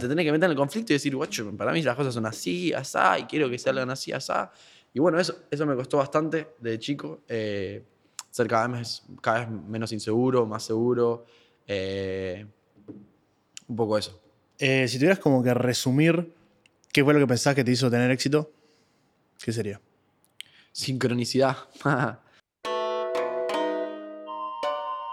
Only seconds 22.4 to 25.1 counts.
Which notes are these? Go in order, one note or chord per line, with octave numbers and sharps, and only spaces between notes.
A3 F#4 B4 E5
B2 F3
G#3 D#4
A#5 C6
D5 F#5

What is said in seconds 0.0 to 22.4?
te tenés que meter en el conflicto y decir, guacho, para mí las cosas son así, asá, y quiero que salgan así, asá. Y bueno, eso, eso me costó bastante de chico. eh, ser cada vez, cada vez menos inseguro, más seguro. eh, un poco eso. Eh, si tuvieras como que resumir qué fue lo que pensás que te hizo tener éxito, ¿qué sería? Sincronicidad.